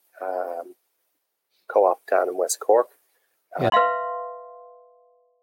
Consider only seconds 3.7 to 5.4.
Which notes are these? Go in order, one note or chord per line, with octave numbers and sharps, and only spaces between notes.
B4 E5 F5 C6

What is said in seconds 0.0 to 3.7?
um, Co-op down in West Cork, yeah.